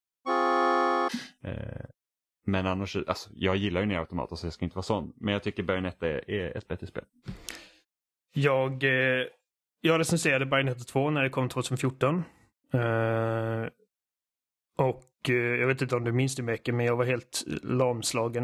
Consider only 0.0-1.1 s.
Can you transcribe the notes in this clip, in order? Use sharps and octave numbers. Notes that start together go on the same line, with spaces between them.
C4 F4 G#4 C#6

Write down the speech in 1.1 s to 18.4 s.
Eh, men annars, alltså, jag gillar ju Nier Automata så alltså, jag ska inte vara sån. Men jag tycker Bayonetta är, är ett bättre spel. Jag, eh, jag recenserade Bayonetta 2 när det kom 2014. Eh, och eh, jag vet inte om du minns det mycket, men jag var helt lamslagen